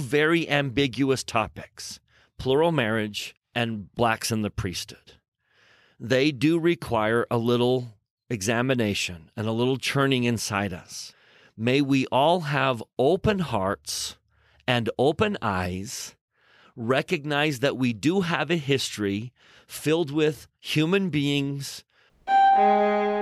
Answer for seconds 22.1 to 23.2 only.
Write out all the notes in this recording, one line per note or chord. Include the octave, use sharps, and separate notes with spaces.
G5
G#3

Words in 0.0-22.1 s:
very ambiguous topics plural marriage and blacks in the priesthood. They do require a little examination and a little churning inside us. May we all have open hearts and open eyes, recognize that we do have a history filled with human beings